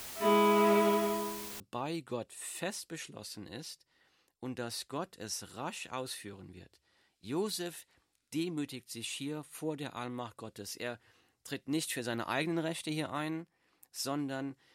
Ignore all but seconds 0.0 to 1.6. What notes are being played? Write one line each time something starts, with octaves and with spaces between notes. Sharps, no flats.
G#3 E4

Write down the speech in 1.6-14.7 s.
bei Gott fest beschlossen ist und dass Gott es rasch ausführen wird. Josef demütigt sich hier vor der Allmacht Gottes. Er tritt nicht für seine eigenen Rechte hier ein, sondern